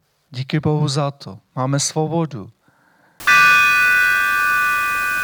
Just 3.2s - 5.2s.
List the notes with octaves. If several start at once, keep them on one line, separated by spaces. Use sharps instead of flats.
D6 F#6 G6 A6 B6 D#7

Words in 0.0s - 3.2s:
Díky Bohu za to. Máme svobodu.